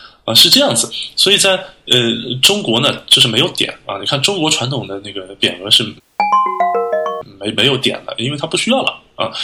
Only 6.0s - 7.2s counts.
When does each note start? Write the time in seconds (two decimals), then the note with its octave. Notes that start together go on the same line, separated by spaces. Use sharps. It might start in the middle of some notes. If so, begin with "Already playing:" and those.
6.20 G#5
6.32 C6
6.46 F#4
6.60 F5
6.75 A#4
6.93 D#5
7.06 C#6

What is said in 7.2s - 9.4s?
没没有点的，因为它不需要了啊。